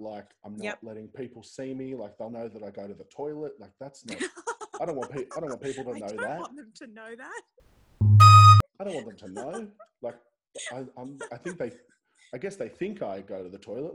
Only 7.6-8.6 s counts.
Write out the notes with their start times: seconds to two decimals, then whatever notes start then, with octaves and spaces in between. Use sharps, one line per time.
8.01 G#2
8.20 D#6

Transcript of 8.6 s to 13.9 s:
I don't want them to know. Like, I, I'm, I think they, I guess they think I go to the toilet.